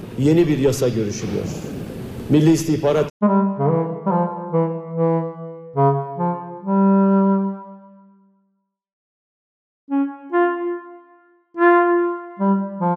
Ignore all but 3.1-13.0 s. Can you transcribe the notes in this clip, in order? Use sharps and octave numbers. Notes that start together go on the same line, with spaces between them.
G#3
G3
C#3
E3
G3
F3
E3
E3
C#3
F3
G3
C#4
F4
F4
G3
F3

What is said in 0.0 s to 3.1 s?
Yeni bir yasa görüşülüyor. Milli İstihbarat